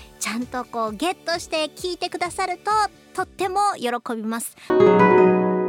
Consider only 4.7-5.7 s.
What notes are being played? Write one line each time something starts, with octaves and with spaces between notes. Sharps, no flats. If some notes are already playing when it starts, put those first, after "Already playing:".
Already playing: B3 C#4 D#4 F#4
G#4
F#3
B4
F#3
D#5